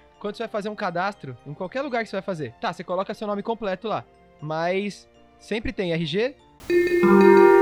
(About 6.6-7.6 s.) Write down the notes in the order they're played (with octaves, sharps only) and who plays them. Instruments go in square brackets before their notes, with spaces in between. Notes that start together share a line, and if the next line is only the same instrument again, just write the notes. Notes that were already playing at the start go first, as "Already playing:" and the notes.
[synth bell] F4
F4
[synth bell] G3 [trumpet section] G4 A#4
[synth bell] F4
F4